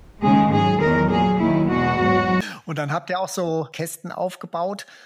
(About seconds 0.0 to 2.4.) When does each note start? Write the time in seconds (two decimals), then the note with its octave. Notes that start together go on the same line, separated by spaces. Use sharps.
0.22 D#2 C#3 G#3 G#4
0.52 G#2 F#3 G#4
0.81 E2 D#3 F#3 A#4
1.10 A#2 F#3 G#4
1.39 D#2 D#3 F#3 E4
1.68 E2 B2 G#3 F#4
1.98 G#2 F#3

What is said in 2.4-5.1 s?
und dann habt ihr auch so Kästen aufgebaut